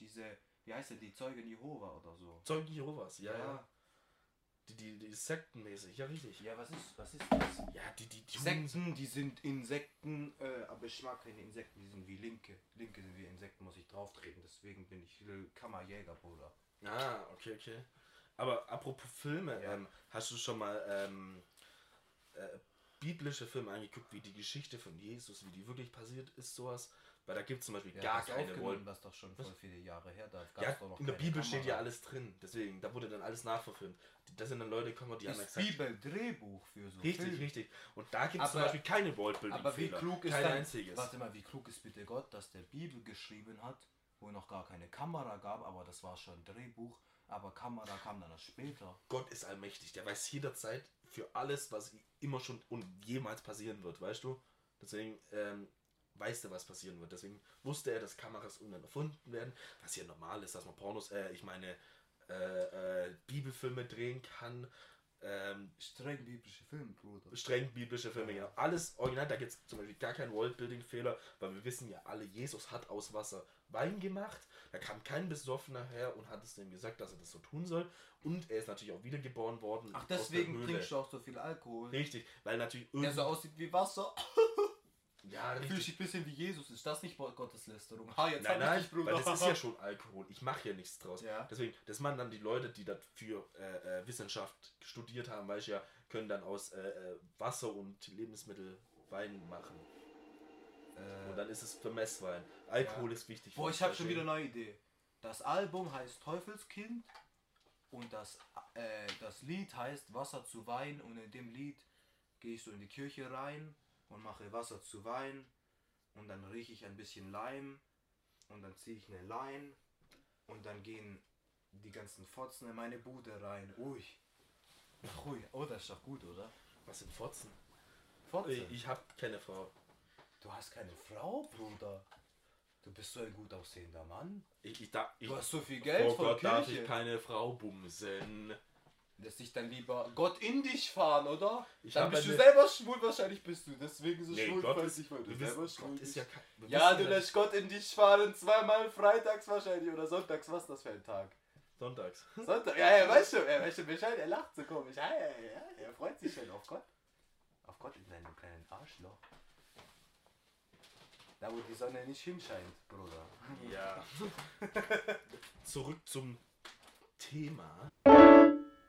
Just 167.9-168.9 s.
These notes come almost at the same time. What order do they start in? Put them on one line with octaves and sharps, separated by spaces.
C#4 A4 D4 C#5 E4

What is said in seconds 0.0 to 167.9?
Diese, wie heißt der, die Zeugen Jehova oder so. Zeugen Jehovas, ja, ja. Die, die, die sektenmäßig, ja richtig. Ja, was ist, was ist das? Ja, die, die, die Sekten, die sind Insekten, äh, aber ich mag keine Insekten, die sind wie Linke. Linke sind wie Insekten, muss ich drauf treten, deswegen bin ich Kammerjäger, Bruder. Ah, okay, okay. Aber apropos Filme, Ja. ähm, hast du schon mal ähm, äh, biblische Filme angeguckt, wie die Geschichte von Jesus, wie die wirklich passiert ist, sowas? Weil da gibt es zum Beispiel Ja, gar keine Wolken. Das doch schon voll viele Jahre her, da Ja, doch noch in der Bibel steht ja Kamera. alles drin, deswegen, da wurde dann alles nachverfilmt. Da sind dann Leute gekommen, die haben Ist gesagt, Bibel Drehbuch für so richtig, Film. richtig. Und da gibt es zum Beispiel keine Worldbuilding Aber wie klug ist Kein dann, einziges. Warte mal, wie klug ist bitte Gott, dass der Bibel geschrieben hat, wo noch gar keine Kamera gab, aber das war schon Drehbuch, aber Kamera kam dann erst später. Gott ist allmächtig, der weiß jederzeit für alles, was immer schon und jemals passieren wird, weißt du? Deswegen ähm, weiß er, was passieren wird. Deswegen wusste er, dass Kameras irgendwann erfunden werden, was ja normal ist, dass man Pornos, äh, ich meine, äh, äh, Bibelfilme drehen kann, ähm, Streng biblische Film, Bruder. streng biblische Filme, genau. Alles original, da gibt es zum Beispiel gar keinen Worldbuilding-Fehler, weil wir wissen ja alle, Jesus hat aus Wasser Wein gemacht, da kam kein Besoffener her und hat es dem gesagt, dass er das so tun soll. Und er ist natürlich auch wiedergeboren worden. Ach, deswegen trinkst du auch so viel Alkohol. Richtig, weil natürlich Der so aussieht wie Wasser. Ja, richtig. dich ein bisschen wie Jesus. Ist das nicht Gotteslästerung? Ha, jetzt Nein, nein, ich Bruder. weil das ist ja schon Alkohol. Ich mache ja nichts draus. Ja. Deswegen, das machen dann die Leute, die dafür äh, äh, Wissenschaft studiert haben, weil ich ja, können dann aus äh, äh, Wasser und Lebensmittel Wein machen. Und dann ist es für Messwein. Alkohol Ja. ist wichtig. Boah, ich habe schon wieder eine neue Idee. Das Album heißt Teufelskind und das, äh, das Lied heißt Wasser zu Wein und in dem Lied gehe ich so in die Kirche rein und mache Wasser zu Wein und dann rieche ich ein bisschen Leim und dann ziehe ich eine Lein und dann gehen die ganzen Fotzen in meine Bude rein. Ui. Ui. Oh, das ist doch gut, oder? Was sind Fotzen? Fotzen. Ich, ich habe keine Frau. Du hast keine Frau, Bruder. Du bist so ein gut aussehender Mann. Ich, ich, da, ich, Du hast so viel Geld oh von Gott, darf Kirche. ich keine Frau bumsen. Lässt sich dann lieber Gott in dich fahren, oder? Ich dann bist du selber schwul, wahrscheinlich bist du deswegen so Nee, schwul, Gott ist, ich, weil du selber wissen, schwul Gott bist. ja kein... Ja, du lässt Gott in dich fahren, zweimal freitags wahrscheinlich oder sonntags, was ist das für ein Tag? Sonntags. Sonntag, ja, er weiß schon, er weiß schon Bescheid, er lacht so komisch. Ja, ja, ja, er freut sich schon auf Gott. Auf Gott in seinem kleinen Arschloch. Da, wo die Sonne nicht hinscheint, Bruder. Ja. Zurück zum Thema.